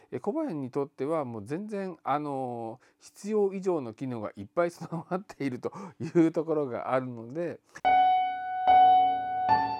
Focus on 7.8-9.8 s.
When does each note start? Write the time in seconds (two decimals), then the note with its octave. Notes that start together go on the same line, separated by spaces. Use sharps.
7.85 F#5
8.67 F#5
9.49 A5